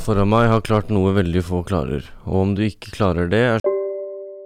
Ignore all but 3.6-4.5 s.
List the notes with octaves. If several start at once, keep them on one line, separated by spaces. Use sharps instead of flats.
G4 D5